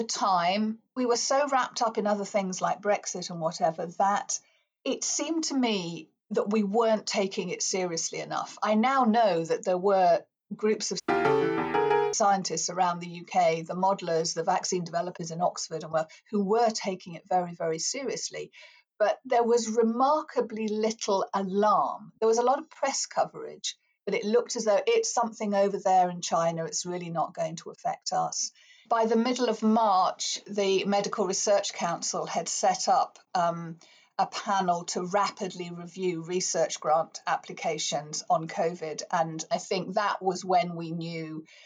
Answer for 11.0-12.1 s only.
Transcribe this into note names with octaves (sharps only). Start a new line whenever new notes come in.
E2 F4 G4
C#3 G4 A4
E3
E2
D3 G#4 A#4
G#4 A#4